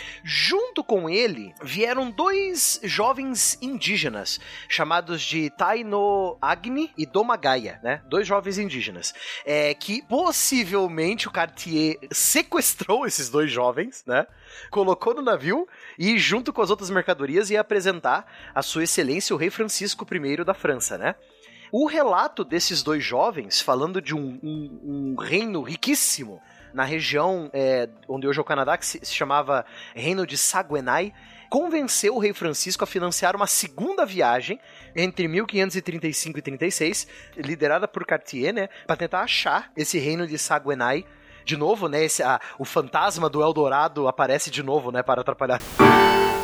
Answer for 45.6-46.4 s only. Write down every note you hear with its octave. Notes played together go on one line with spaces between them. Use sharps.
G2 A#2 G3 A4 F#5 D6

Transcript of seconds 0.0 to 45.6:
Junto com ele vieram dois jovens indígenas chamados de Taino Agni e Domagaia, né? Dois jovens indígenas, é, que possivelmente o Cartier sequestrou esses dois jovens, né? Colocou no navio e junto com as outras mercadorias ia apresentar a sua excelência o rei Francisco I da França, né? O relato desses dois jovens, falando de um, um- um reino riquíssimo na região é, onde hoje é o Canadá, que se, se chamava Reino de Saguenay, convenceu o rei Francisco a financiar uma segunda viagem entre 1535 e 36, liderada por Cartier, né, para tentar achar esse reino de Saguenay. De novo, né, esse, a- o fantasma do Eldorado aparece de novo, né, para atrapalhar